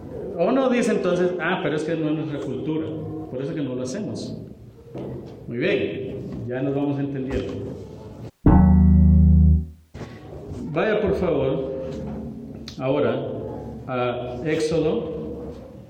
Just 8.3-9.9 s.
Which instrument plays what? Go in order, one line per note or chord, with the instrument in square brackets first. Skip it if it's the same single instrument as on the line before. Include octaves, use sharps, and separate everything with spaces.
[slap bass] D#2 F#3 C#4